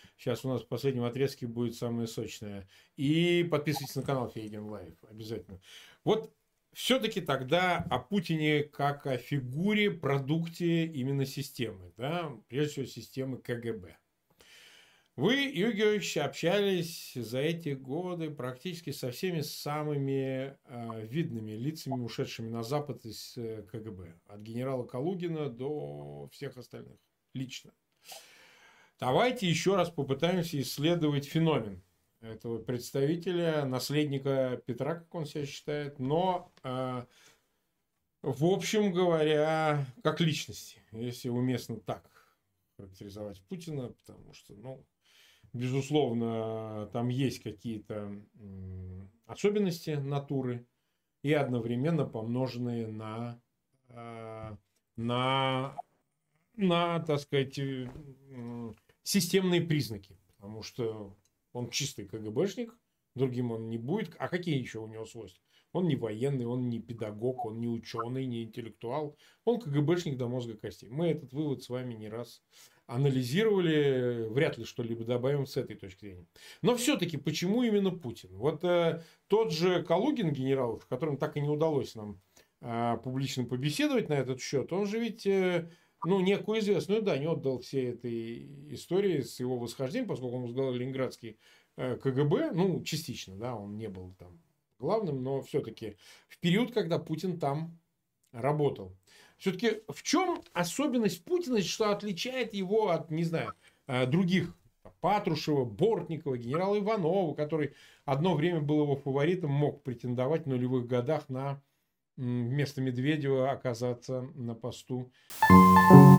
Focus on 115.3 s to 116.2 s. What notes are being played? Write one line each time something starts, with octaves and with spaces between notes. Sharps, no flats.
A5
F#2 C6
A5
C#3 F#3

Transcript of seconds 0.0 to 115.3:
Сейчас у нас в последнем отрезке будет самое сочное. И подписывайтесь на канал Фейгин Live. Обязательно. Вот все-таки тогда о Путине как о фигуре, продукте именно системы. Да? Прежде всего, системы КГБ. Вы, Юрий общались за эти годы практически со всеми самыми э, видными лицами, ушедшими на Запад из э, КГБ. От генерала Калугина до всех остальных. Лично. Давайте еще раз попытаемся исследовать феномен этого представителя, наследника Петра, как он себя считает, но, э, в общем говоря, как личности, если уместно так характеризовать Путина, потому что, ну, безусловно, там есть какие-то особенности натуры и одновременно помноженные на, э, на, на, так сказать, системные признаки. Потому что он чистый КГБшник, другим он не будет. А какие еще у него свойства? Он не военный, он не педагог, он не ученый, не интеллектуал. Он КГБшник до мозга костей. Мы этот вывод с вами не раз анализировали, вряд ли что-либо добавим с этой точки зрения. Но все-таки, почему именно Путин? Вот э, тот же Калугин, генерал, в котором так и не удалось нам э, публично побеседовать на этот счет, он же ведь э, ну, некую известную дань отдал всей этой истории с его восхождением, поскольку он возглавлял Ленинградский э, КГБ, ну, частично, да, он не был там главным, но все-таки в период, когда Путин там работал. Все-таки в чем особенность Путина, что отличает его от, не знаю, э, других Патрушева, Бортникова, генерала Иванова, который одно время был его фаворитом, мог претендовать в нулевых годах на вместо Медведева оказаться на посту